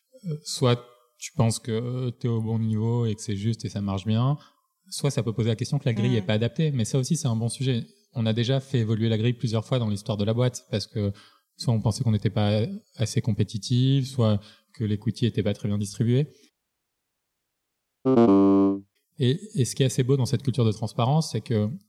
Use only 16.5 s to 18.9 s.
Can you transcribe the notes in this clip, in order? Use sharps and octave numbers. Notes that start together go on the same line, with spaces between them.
C3
A#2
G2